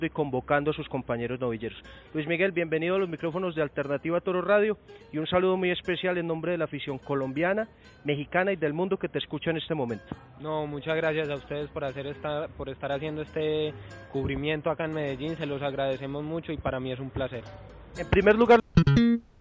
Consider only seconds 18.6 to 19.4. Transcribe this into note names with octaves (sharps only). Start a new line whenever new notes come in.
E3
C#3
A#3